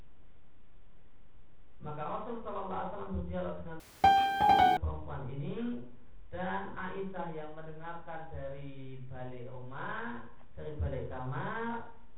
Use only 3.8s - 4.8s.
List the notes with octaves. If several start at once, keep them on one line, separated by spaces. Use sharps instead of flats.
G5
G#5
G5
F#5